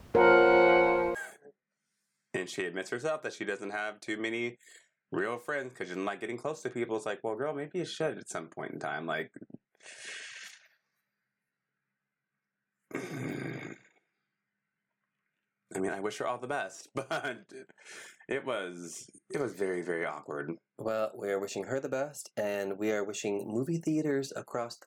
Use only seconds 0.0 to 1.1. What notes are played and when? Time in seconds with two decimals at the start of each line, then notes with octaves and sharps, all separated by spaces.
0.15 F3 C#4 A#4 F#5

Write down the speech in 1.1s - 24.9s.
and she admits herself that she doesn't have too many real friends because doesn't like getting close to people. It's like, well, girl, maybe you should at some point in time. Like, I mean, I wish her all the best, but it was it was very very awkward. Well, we are wishing her the best, and we are wishing movie theaters across the